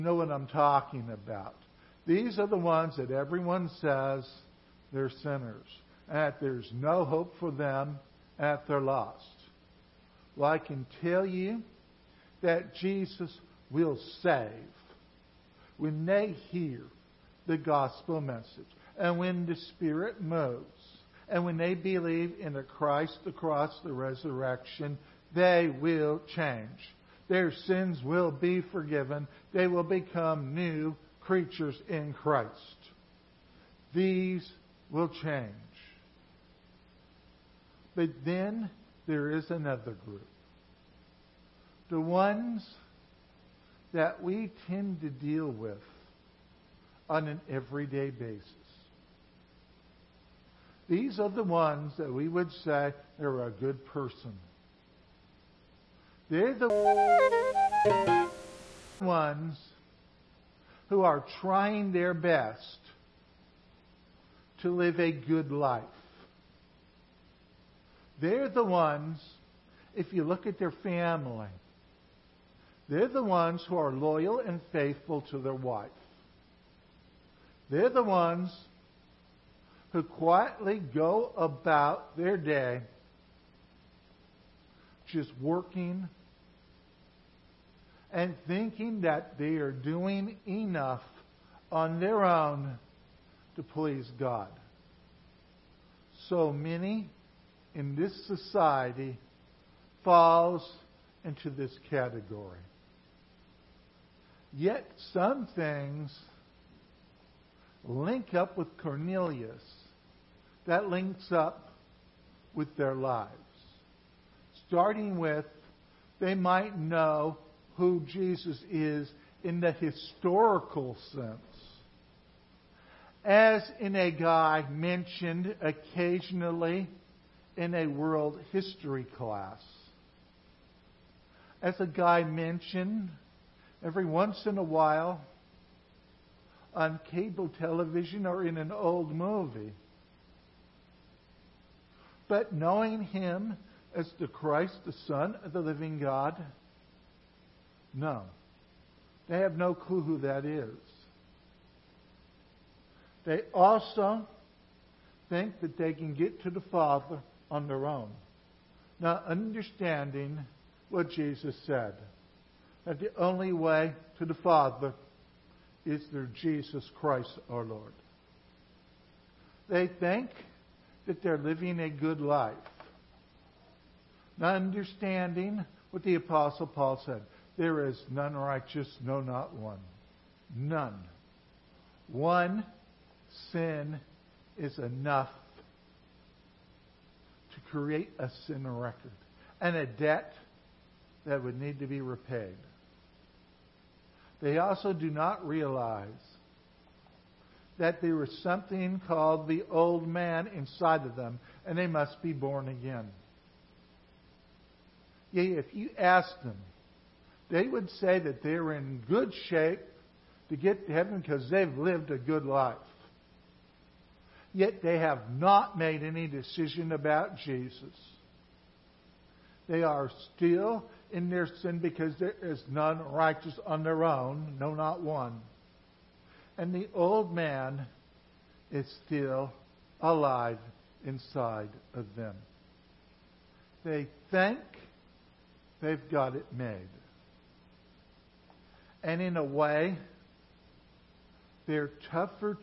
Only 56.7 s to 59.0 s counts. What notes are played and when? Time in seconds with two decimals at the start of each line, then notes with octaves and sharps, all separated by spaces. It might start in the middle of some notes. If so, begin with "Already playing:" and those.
Already playing: G#3
56.85 G5
56.96 G5
57.07 F5
57.19 C5
57.31 A#4
57.42 C5
57.54 G5
57.71 G#5
57.85 G#3
57.90 G3 A#5
58.07 F3 G#5